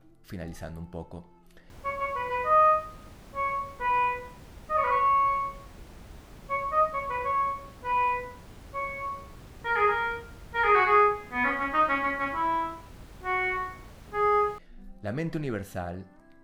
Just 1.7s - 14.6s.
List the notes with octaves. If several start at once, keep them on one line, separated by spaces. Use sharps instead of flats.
C#5
C#5
B4
B4
D#5
C#5
B4
D#5
C#5
B4
C#5
C#5
D#5
C#5
B4
C#5
B4
C#5
A#4
G#4
A#4
A#4
G#4
F#4
G#4
B3
C#4
C#4
D#4
C#4
C#4
C#4
E4
F#4
G#4